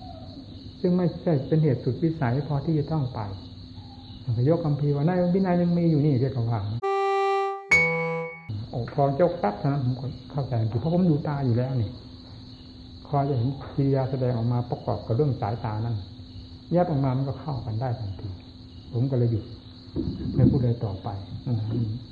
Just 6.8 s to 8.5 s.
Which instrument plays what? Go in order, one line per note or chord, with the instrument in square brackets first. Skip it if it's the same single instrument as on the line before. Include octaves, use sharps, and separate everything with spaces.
[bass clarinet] G4
[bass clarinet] E3 [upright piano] C#7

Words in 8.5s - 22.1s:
โอ้พอยกตับนะผมเข้าใจถูกเพราะผมดูตาอยู่แล้วนี่คอยจะเห็นกิริยาแสดงออกมาประกอบกับเรื่องสายตานั่นแยกออกมามันก็เข้ากันได้ทันทีผมก็เลยหยุดไม่พูดเลยต่อไป